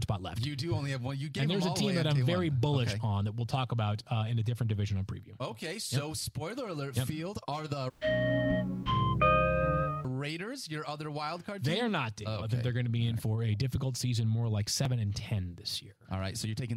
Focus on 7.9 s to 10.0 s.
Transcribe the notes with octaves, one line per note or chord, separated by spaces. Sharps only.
B1 E3 C#4 D#5
F#3
C2 A2 E3 C6
F2 C5 D#5
D3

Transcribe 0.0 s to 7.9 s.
spot left. you do only have one. You gave and there's a team that I'm very one. bullish Okay. on that we'll talk about uh, in a different divisional preview. Okay, so spoiler alert, Yep. Field are the